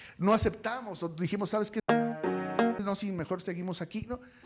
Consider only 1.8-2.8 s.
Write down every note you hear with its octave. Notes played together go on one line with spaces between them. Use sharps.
D#3 A#3
F#3 C#4 F#4
A#3